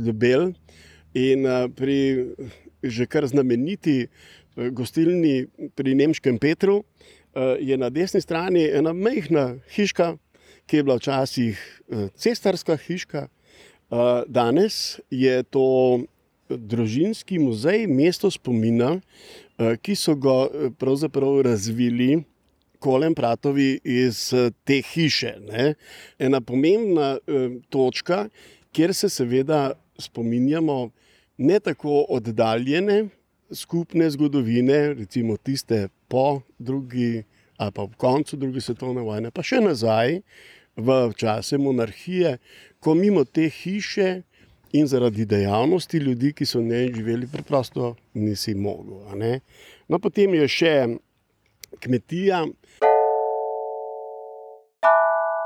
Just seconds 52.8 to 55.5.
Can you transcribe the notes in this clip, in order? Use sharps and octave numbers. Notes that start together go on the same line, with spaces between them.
A4 C#5 D#5 F5 F#5 A5
E5 G#5 A5 B5 D6 F#6